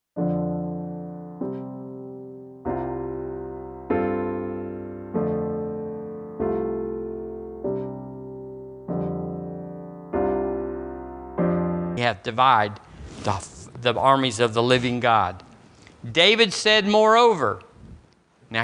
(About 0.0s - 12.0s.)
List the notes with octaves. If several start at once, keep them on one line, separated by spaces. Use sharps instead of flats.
F2 D3 F3 D4
C3 G3 C4
C2 C3 G3 F4
G2 G3 C4 F4 A4
F2 D3 F3 A3
C2 C3 A3 F4
C3 G3 D4
F2 D3 G3
C2 C3 G3 D4 F4
F2 F3 D4 G4 C5